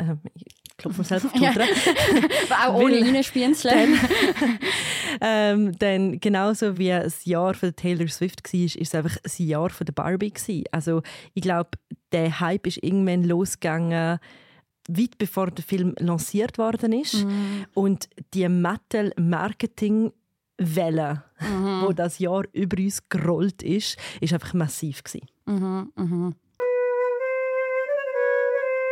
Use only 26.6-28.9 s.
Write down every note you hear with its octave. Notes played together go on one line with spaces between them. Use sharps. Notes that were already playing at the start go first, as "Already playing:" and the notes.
Already playing: B4
C5
D5
C#5
C5
B4 C#5
C#5
C5